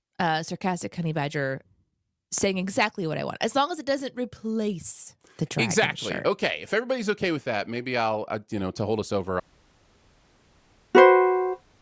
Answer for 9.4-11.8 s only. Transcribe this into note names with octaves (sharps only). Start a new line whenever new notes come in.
F#4 B4 C5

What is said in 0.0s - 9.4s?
Uh sarcastic honey badger saying exactly what I want. As long as it doesn't replace the dragon exactly. shirt. Okay, if everybody's okay with that, maybe I'll uh, you know to hold us over,